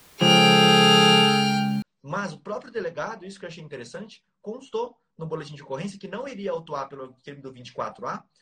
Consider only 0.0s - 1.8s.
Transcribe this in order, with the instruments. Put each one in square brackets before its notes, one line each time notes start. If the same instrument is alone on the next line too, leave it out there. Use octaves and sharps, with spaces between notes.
[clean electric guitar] C#2 [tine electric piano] F3 [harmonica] G#4 A4 [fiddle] G5 F6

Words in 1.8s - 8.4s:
mas o próprio delegado, isso que eu achei interessante, constou no boletim de ocorrência que não iria autuar pelo crime do 24A,